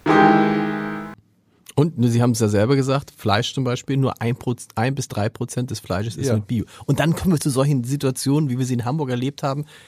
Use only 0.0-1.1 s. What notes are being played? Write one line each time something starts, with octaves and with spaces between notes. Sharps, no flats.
D#3 E3 G#3 G4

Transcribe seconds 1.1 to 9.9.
Und ne, Sie haben es ja selber gesagt, Fleisch zum Beispiel, nur ein, ein bis drei Prozent des Fleisches ist Ja. mit Bio. Und dann kommen wir zu solchen Situationen, wie wir sie in Hamburg erlebt haben,